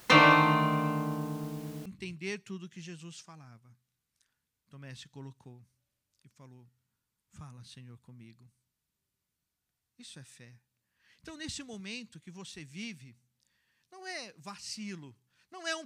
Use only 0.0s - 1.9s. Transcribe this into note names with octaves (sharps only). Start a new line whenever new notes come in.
D3 D#3 A3 C5